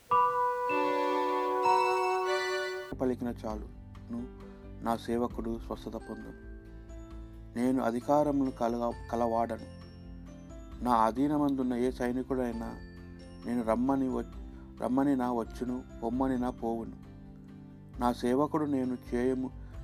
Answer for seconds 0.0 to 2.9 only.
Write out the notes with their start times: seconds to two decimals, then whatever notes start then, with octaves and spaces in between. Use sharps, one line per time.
0.11 B4 B5 D6
0.69 D4 F#4 C#5 E7
1.65 F#5 A#5 E6
2.26 D5 F#6 B6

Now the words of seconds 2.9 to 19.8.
పలికిన చాలును నా సేవకుడు స్వస్థత పొందును నేను అధికారములు కలగ కలవాడను. నా అధీనమందున్న ఏ సైనికుడైనా నేను రమ్మని వ రమ్మని నా వచ్చును పొమ్మని నా పోవును. నా సేవకుడు నేను చేయము